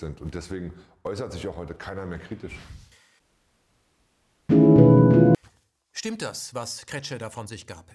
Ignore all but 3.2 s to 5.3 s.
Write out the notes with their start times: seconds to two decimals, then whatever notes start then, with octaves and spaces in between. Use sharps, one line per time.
4.49 D#3 E3 A3 C#4 E4 G#4
4.76 B2 G#3 B4
4.97 F3
5.11 E3 F3 A3 F4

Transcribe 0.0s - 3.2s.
sind. Und deswegen äußert sich auch heute keiner mehr kritisch.